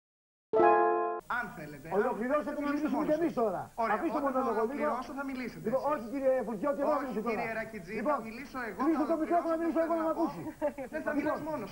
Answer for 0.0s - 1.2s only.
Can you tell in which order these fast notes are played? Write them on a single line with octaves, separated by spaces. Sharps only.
A4 E5 F4 G#5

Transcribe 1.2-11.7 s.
Αν θέλετε. Ολοκληρώστε Αν το να μιλήσετε μιλήσουμε μόνος κι εμείς σας. τώρα. Ωραία, Αφήστε όταν μόνο θα το λόγο. ολοκληρώσω θα μιλήσετε. Λοιπόν, εσείς. όχι κύριε Φουρτιώτη, εγώ Όχι, μιλήσω τώρα. κύριε Ρακιτζή, Λοιπόν, θα μιλήσω εγώ. κλείστε θα το μικρόφωνο να ολοκληρώσω μιλήσω εγώ να αυτό με που ακούσει. Δεν θα μιλάς μόνος